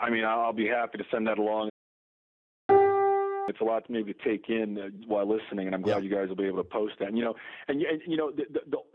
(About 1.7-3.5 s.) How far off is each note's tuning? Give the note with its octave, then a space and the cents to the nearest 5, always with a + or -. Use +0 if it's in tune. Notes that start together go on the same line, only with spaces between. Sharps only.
G4 +10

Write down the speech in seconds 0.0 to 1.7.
I mean, I'll be happy to send that along.